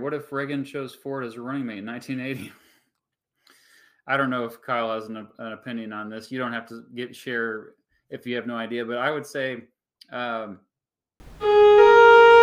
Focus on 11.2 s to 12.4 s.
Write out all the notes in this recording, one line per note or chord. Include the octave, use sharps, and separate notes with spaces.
G#4
A#4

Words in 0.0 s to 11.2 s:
What if Reagan chose Ford as a running mate in 1980? I don't know if Kyle has an, an, opinion on this. You don't have to get share if you have no idea, but I would say, um,